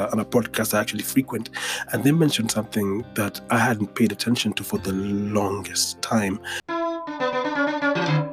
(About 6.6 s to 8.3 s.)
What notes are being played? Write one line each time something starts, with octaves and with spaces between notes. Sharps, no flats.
E4
D4
B3
B3
D4
C#4
D4
C#4
E3
D3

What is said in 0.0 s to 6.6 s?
uh, a podcast I actually frequent. And they mentioned something that I hadn't paid attention to for the longest time,